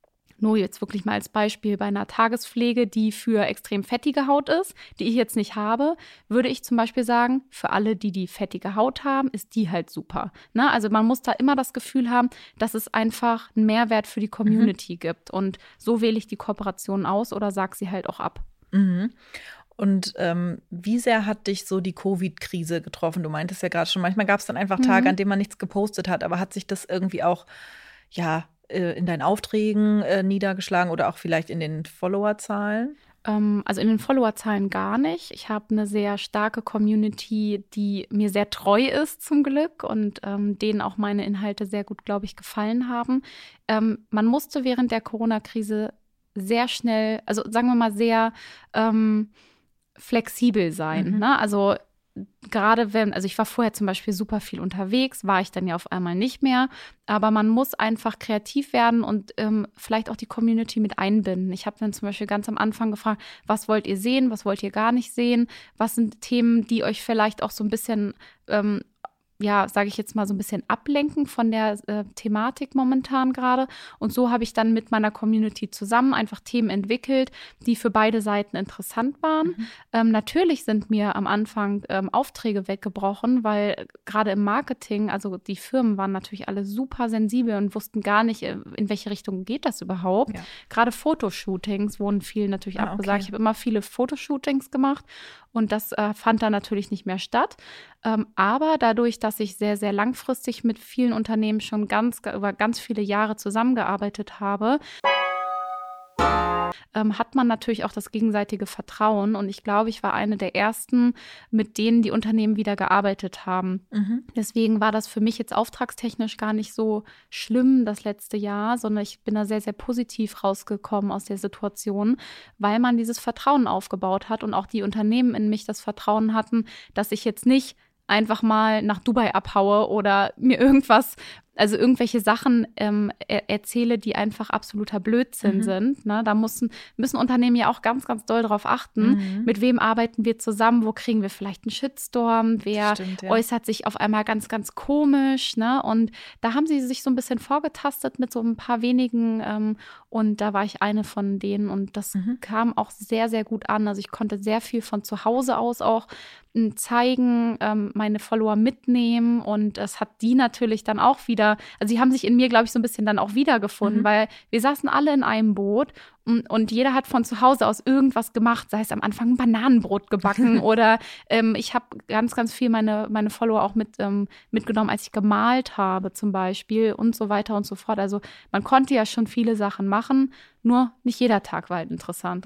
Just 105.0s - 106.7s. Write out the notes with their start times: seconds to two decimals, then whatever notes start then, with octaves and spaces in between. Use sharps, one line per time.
105.04 C#5 F#5 G#5 B5 D#6
106.19 D2 F3 D4 G#4 C5 A#5 E6